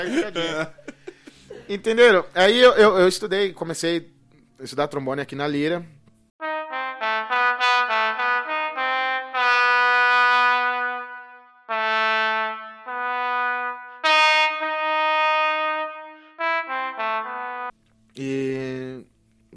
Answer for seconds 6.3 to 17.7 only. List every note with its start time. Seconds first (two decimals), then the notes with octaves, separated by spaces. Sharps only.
6.42 D#4
6.71 C4
7.01 A3
7.30 B3
7.60 B3
7.89 A3
8.18 B3
8.47 D#4
8.77 C4
9.35 B3
11.70 A3
12.88 B3
14.05 D#4
14.62 D#4
16.39 E4
16.69 C4
16.98 A3
17.26 B3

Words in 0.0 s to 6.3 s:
Hashtag fica a dica. Entenderam? Aí eu, eu, eu estudei, comecei a estudar trombone aqui na Lira